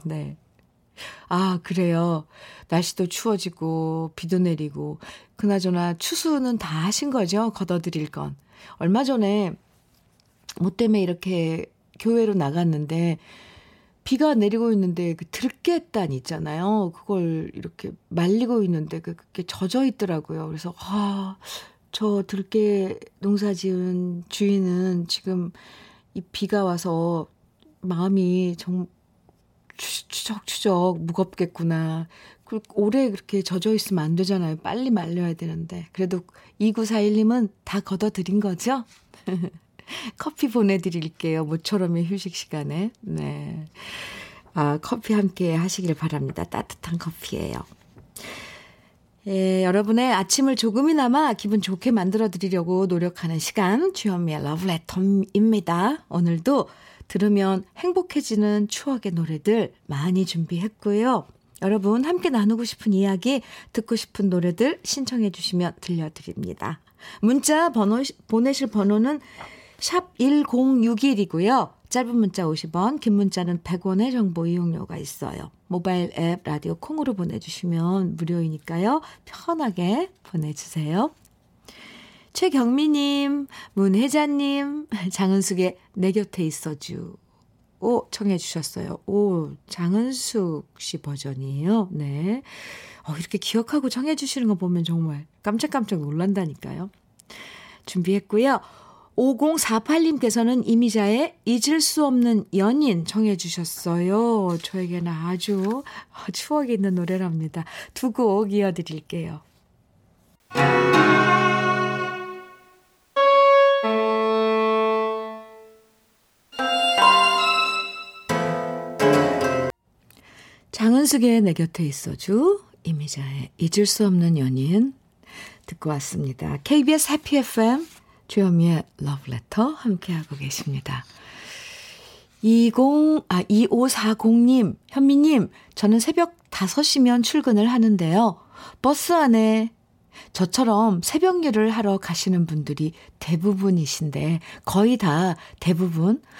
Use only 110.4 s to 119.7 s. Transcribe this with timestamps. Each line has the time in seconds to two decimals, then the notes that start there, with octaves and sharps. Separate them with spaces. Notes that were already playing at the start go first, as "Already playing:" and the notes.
110.55 F2 C#3 B3 F#4
110.93 C3 G#3 D#4
113.17 C#5
113.84 A3
116.59 C4 F5 F6
116.98 G3 C6
117.41 E6
118.29 E3 F3 A3 B3
118.99 D3 F3 G#3 A3 C#4 E4
119.13 F2 F3 F#4 D#5 F#5 B5
119.41 C3 C5